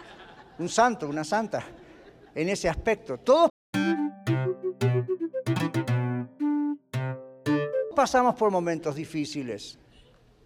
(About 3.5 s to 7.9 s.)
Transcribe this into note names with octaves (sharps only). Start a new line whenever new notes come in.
G3 D4
E4
D4
C3 E4
F#4
F#4
B2 G4
F#4
F#4
E4
C5
C3 E4
F#3
E3 D4
C3 E4
B2
D4
C3
D3 D4
C5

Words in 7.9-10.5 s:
pasamos por momentos difíciles.